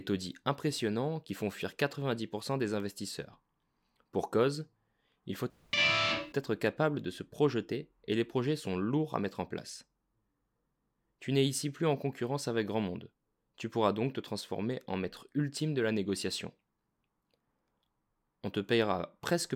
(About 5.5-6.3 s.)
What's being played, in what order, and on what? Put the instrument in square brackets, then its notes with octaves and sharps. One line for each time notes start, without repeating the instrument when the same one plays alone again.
[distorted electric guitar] E4 D5